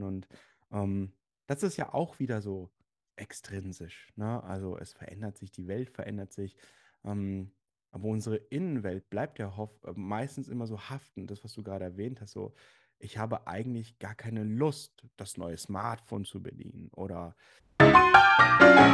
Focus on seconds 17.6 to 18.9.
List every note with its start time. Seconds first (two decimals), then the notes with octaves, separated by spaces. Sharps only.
17.80 C#2 G#3 D#4 E4 A6
17.93 F#4 C6 D#7
18.14 G5 A5 D6 F6 G6 G#6
18.39 B1 A5 D6 F6 A#6
18.60 F#3 C#4 D4 F4 D5
18.77 A#1 G#3 C#4 G#4 F#5 G#5